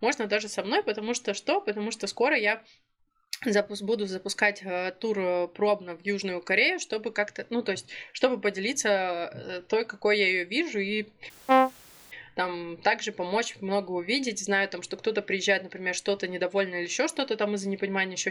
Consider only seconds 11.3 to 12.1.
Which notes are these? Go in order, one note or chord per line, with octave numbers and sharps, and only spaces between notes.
C4